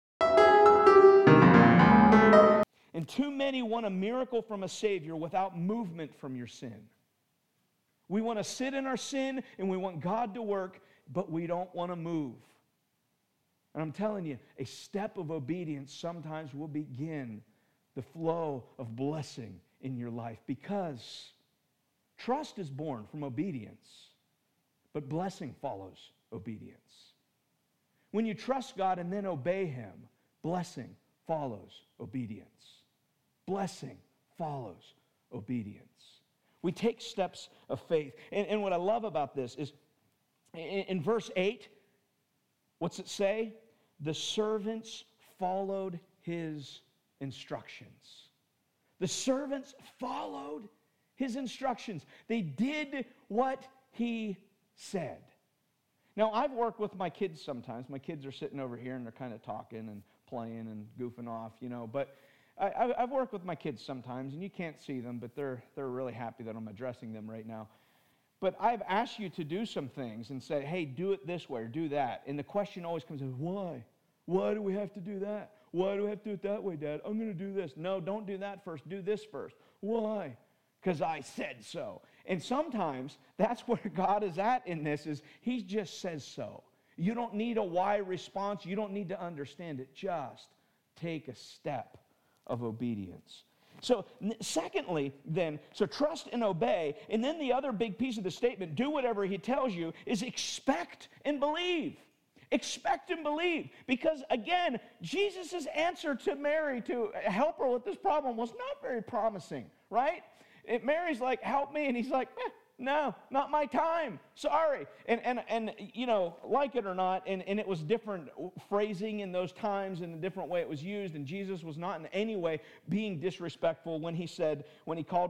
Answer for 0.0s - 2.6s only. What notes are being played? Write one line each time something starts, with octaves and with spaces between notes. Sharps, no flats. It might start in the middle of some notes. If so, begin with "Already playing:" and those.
E5
G#4
E6
G4
D#3
F2
A#2
C#2
A3
D#5